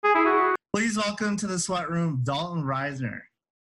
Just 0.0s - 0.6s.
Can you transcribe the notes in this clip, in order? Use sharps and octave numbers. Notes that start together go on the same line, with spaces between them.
G#4
E4
F#4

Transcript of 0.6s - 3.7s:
Please welcome to the sweat room, Dalton Risner.